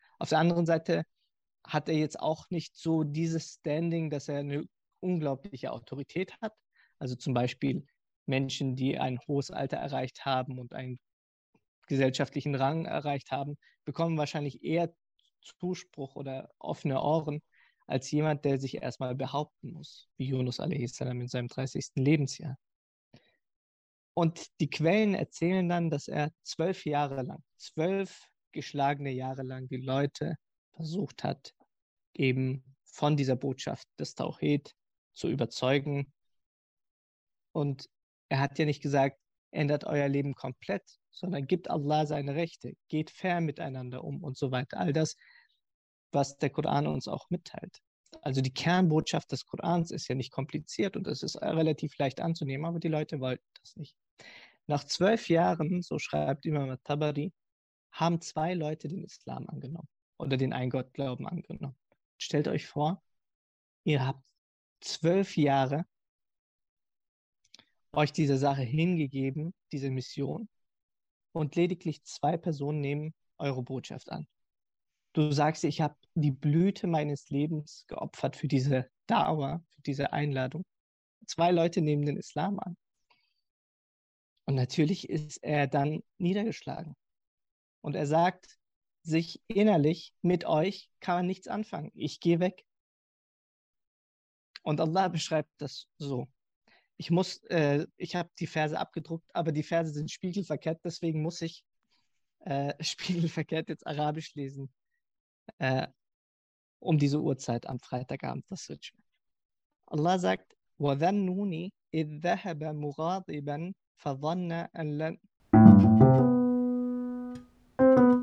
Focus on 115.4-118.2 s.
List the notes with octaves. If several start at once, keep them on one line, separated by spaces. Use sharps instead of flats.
A2
G2
A2
C3
B3
C4
B3